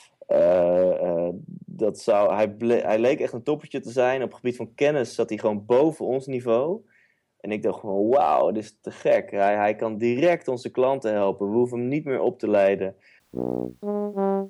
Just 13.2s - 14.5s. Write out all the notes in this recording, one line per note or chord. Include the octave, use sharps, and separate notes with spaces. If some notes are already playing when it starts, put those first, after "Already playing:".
B1
G#3
G3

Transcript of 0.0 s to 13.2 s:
Uh, uh, dat zou, hij, hij leek echt een toppertje te zijn. Op het gebied van kennis zat hij gewoon boven ons niveau. En ik dacht gewoon, wauw, dit is te gek. Hij, hij kan direct onze klanten helpen. We hoeven hem niet meer op te leiden.